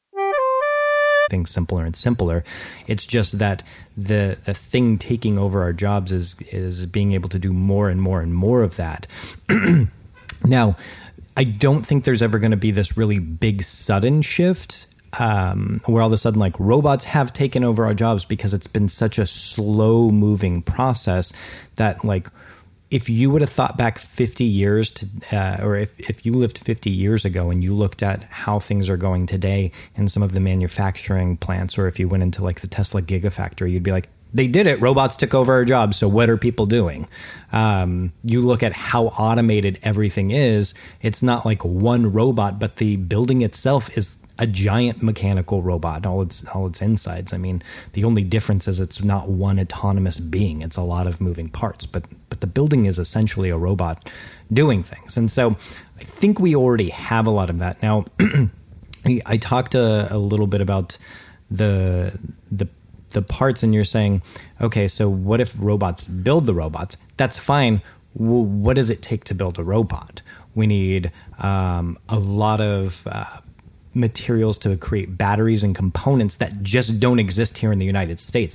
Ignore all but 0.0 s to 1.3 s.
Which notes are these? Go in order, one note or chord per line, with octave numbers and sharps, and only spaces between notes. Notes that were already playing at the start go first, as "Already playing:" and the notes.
G4
D5
C5
D5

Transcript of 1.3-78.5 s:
things simpler and simpler. It's just that the the thing taking over our jobs is is being able to do more and more and more of that. now, I don't think there's ever going to be this really big sudden shift um, where all of a sudden like robots have taken over our jobs because it's been such a slow moving process that like if you would have thought back 50 years to uh, or if, if you lived 50 years ago and you looked at how things are going today in some of the manufacturing plants or if you went into like the tesla gigafactory you'd be like they did it. Robots took over our jobs. So what are people doing? Um, you look at how automated everything is. It's not like one robot but the building itself is a giant mechanical robot, all its all its insides. I mean, the only difference is it's not one autonomous being; it's a lot of moving parts. But but the building is essentially a robot doing things, and so I think we already have a lot of that now. I talked a, a little bit about the the the parts, and you're saying, okay, so what if robots build the robots? That's fine. Well, what does it take to build a robot? We need um, a lot of uh, materials to create batteries and components that just don't exist here in the United States,